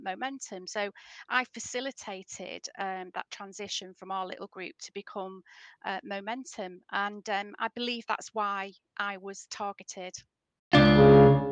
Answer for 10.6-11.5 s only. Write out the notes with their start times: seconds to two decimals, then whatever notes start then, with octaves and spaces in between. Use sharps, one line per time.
10.73 C#2 D4 F4
10.98 C#3